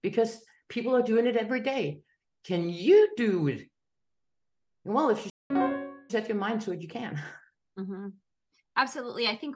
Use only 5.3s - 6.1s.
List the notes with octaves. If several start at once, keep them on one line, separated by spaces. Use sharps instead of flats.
C#4
F#4
C5
C#5